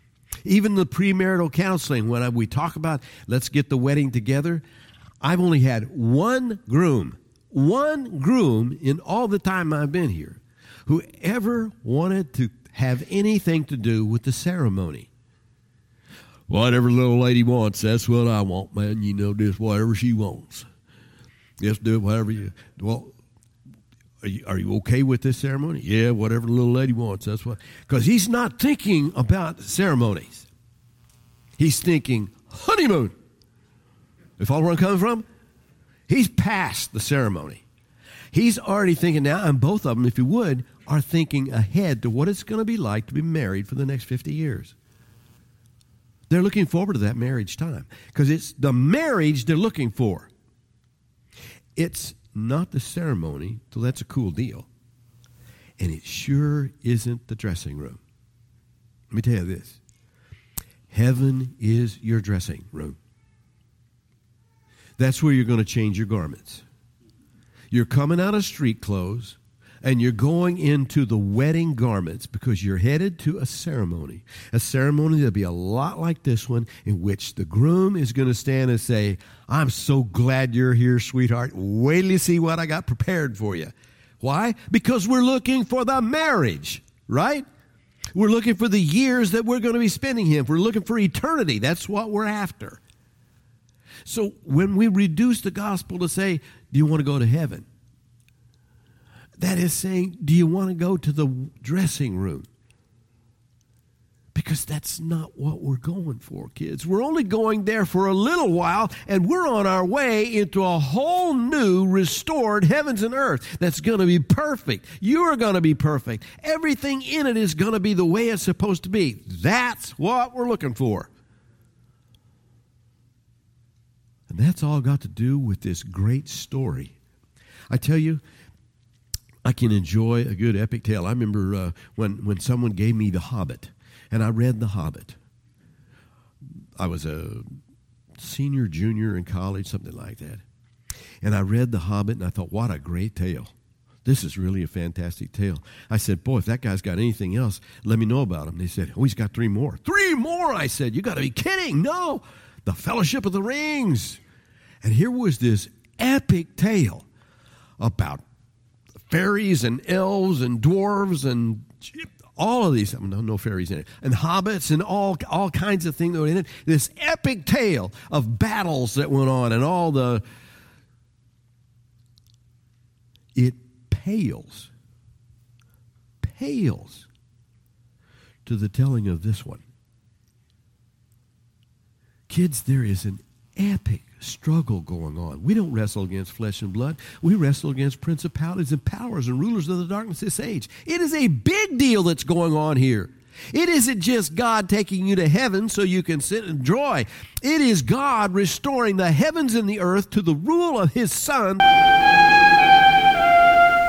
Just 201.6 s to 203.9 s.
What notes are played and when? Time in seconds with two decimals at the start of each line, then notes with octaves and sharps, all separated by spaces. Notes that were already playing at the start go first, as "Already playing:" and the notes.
Already playing: G5
202.04 G#5
202.60 G5
203.17 F5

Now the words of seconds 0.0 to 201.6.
Even the premarital counseling, when we talk about let's get the wedding together, I've only had one groom, one groom in all the time I've been here who ever wanted to have anything to do with the ceremony. Whatever little lady wants, that's what I want, man. You know, just whatever she wants. Just do it, whatever you. Well, are you, are you okay with this ceremony? Yeah, whatever the little lady wants. That's what. Because he's not thinking about ceremonies. He's thinking honeymoon. If all where I'm coming from, he's past the ceremony. He's already thinking now, and both of them, if you would, are thinking ahead to what it's going to be like to be married for the next 50 years. They're looking forward to that marriage time because it's the marriage they're looking for. It's not the ceremony, so that's a cool deal. And it sure isn't the dressing room. Let me tell you this heaven is your dressing room. That's where you're going to change your garments. You're coming out of street clothes and you're going into the wedding garments because you're headed to a ceremony. A ceremony that'll be a lot like this one, in which the groom is going to stand and say, I'm so glad you're here, sweetheart. Wait till you see what I got prepared for you. Why? Because we're looking for the marriage, right? We're looking for the years that we're going to be spending here. We're looking for eternity. That's what we're after. So when we reduce the gospel to say, Do you want to go to heaven? That is saying, do you want to go to the dressing room? Because that's not what we're going for, kids. We're only going there for a little while, and we're on our way into a whole new, restored heavens and earth that's going to be perfect. You are going to be perfect. Everything in it is going to be the way it's supposed to be. That's what we're looking for. And that's all got to do with this great story. I tell you, I can enjoy a good epic tale. I remember uh, when, when someone gave me The Hobbit, and I read The Hobbit. I was a senior, junior in college, something like that. And I read The Hobbit, and I thought, what a great tale. This is really a fantastic tale. I said, Boy, if that guy's got anything else, let me know about him. They said, Oh, he's got three more. Three more, I said. You got to be kidding. No, The Fellowship of the Rings. And here was this epic tale about fairies and elves and dwarves and all of these no, no fairies in it and hobbits and all all kinds of things that were in it. This epic tale of battles that went on and all the it pales pales to the telling of this one. Kids there is an epic struggle going on. We don't wrestle against flesh and blood. We wrestle against principalities and powers and rulers of the darkness this age. It is a big deal that's going on here. It isn't just God taking you to heaven so you can sit and enjoy. It is God restoring the heavens and the earth to the rule of His Son,